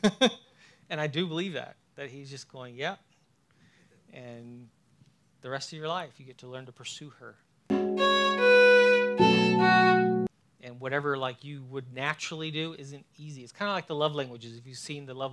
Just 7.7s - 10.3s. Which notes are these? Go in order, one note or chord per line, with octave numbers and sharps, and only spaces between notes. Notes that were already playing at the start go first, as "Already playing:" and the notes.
Already playing: G#3 C#4 F#4
C#5
B4
B2 F#3 A3 C#4 A4
F#4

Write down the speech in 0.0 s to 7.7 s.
and I do believe that, that he's just going, yep, yeah, and the rest of your life you get to learn to pursue her